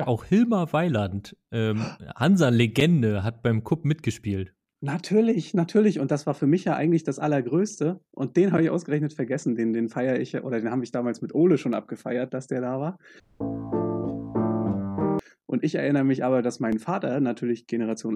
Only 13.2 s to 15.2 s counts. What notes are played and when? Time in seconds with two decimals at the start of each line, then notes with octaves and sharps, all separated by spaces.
13.40 A1
13.72 A2 F3 A3 D4
14.04 A1
14.35 A2 F3 A3 D4
14.66 G2
14.98 D#3 G3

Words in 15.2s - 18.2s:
Und ich erinnere mich aber, dass mein Vater, natürlich Generation